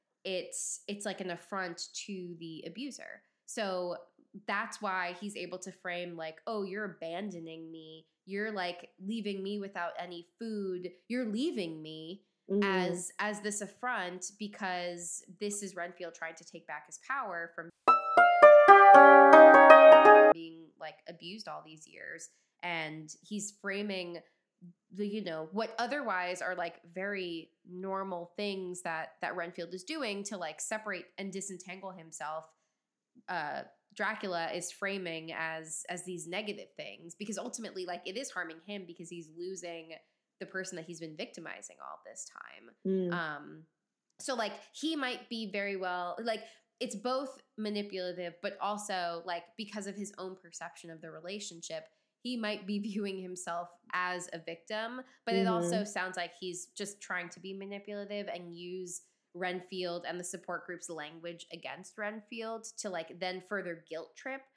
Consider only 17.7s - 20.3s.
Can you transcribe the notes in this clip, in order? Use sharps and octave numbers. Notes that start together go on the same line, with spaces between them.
E6
F5
D5
G4
C#4
D#4
C#5
D#5
A#5
G#4